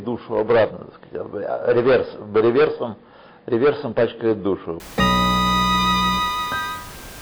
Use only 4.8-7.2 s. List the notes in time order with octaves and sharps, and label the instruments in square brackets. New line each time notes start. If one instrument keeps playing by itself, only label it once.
[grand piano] B1 A#6 F7 [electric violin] B5 D#6
[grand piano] G6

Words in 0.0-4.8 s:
душу обратно, так сказать, реверс, реверсом, реверсом пачкает душу